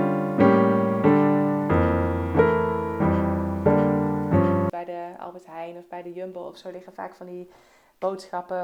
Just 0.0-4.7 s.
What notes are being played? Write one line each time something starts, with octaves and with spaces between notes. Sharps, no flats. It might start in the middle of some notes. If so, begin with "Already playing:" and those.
Already playing: D3 G3 C#4 F4
A2 G3 A#3 C#4 G4
D3 G3 D4 A4
F2 E3 A#3
E3 A3 E4 A#4
F2 E3 G3
D3 G3 A#3 D4
G2 F3 C#4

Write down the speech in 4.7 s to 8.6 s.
bij de Albert Heijn of bij de Jumbo of zo liggen vaak van die boodschappen